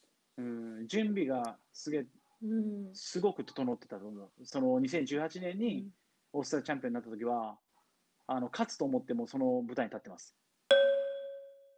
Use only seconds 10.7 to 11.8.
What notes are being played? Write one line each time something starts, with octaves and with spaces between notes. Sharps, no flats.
C#5